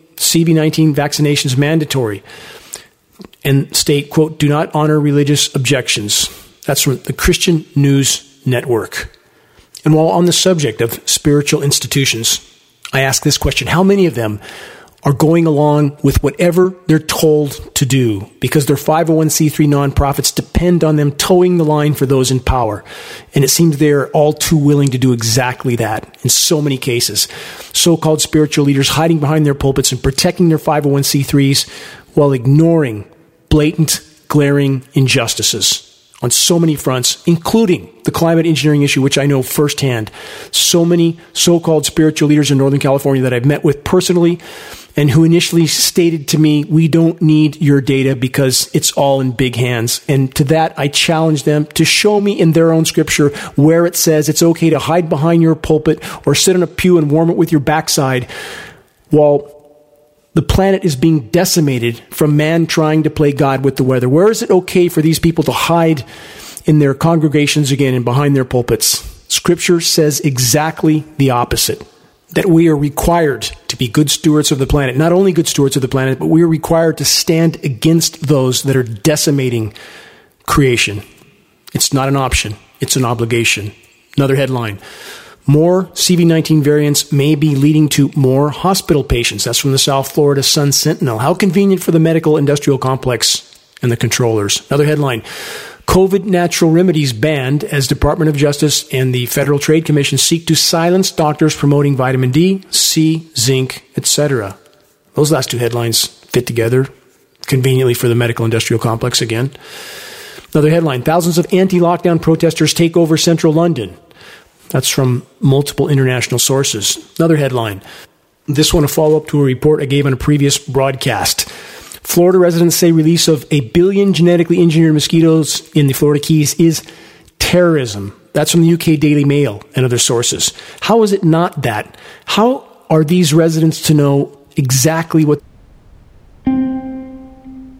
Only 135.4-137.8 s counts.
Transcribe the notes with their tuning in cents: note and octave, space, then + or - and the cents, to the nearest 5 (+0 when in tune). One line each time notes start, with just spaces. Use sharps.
C4 +5